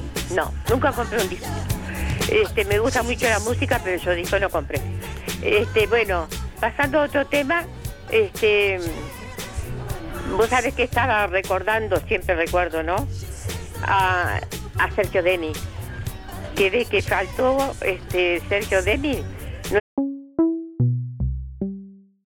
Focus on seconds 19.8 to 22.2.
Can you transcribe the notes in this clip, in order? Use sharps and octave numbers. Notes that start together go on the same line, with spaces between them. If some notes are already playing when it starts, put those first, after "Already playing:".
C#4
E4
B2
C2
G3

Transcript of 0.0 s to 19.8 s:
No, nunca compré un disco. Este, me gusta mucho la música, pero yo disco no compré. Este, bueno, pasando a otro tema, este, vos sabés que estaba recordando, siempre recuerdo, ¿no? A, Sergio Denis. Que de que faltó este Sergio Denis, no